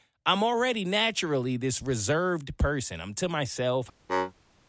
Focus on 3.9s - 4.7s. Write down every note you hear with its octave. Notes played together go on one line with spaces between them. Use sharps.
F#2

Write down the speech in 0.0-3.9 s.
I'm already naturally this reserved person. I'm to myself.